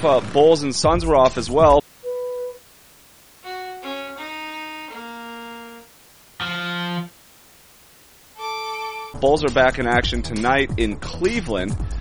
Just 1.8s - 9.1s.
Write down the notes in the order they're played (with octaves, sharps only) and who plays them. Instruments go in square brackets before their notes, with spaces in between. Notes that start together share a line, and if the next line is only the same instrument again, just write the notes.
[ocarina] B4
[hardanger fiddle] F#4
C#4
D#4
A#3
[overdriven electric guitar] F3
[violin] A4 D6